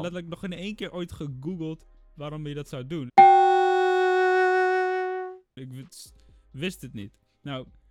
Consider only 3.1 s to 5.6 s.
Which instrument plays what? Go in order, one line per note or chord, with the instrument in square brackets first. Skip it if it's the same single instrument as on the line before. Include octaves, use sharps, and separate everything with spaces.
[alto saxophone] F#4 [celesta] G5